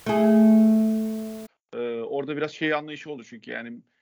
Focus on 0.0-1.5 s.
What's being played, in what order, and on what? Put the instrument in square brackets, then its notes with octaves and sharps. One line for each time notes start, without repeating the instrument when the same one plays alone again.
[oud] A3 G#4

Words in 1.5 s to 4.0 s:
E, orada biraz şey anlayışı oldu çünkü yani